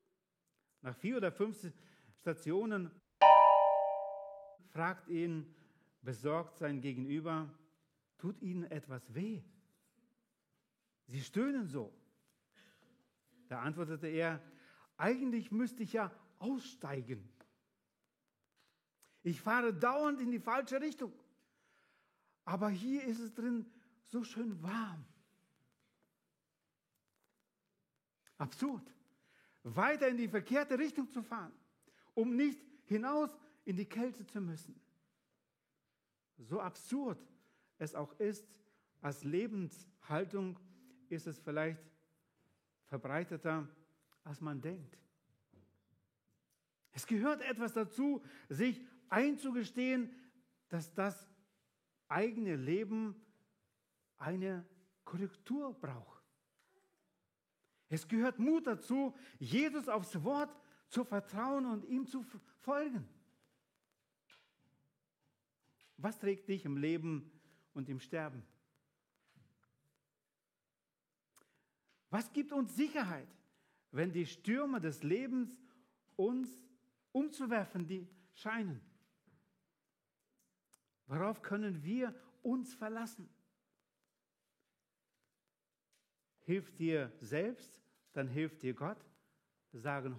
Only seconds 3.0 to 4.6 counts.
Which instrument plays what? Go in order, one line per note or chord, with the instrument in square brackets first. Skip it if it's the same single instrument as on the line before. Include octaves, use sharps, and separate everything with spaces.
[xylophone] D5 D#5 G5 G#5 A#5 B5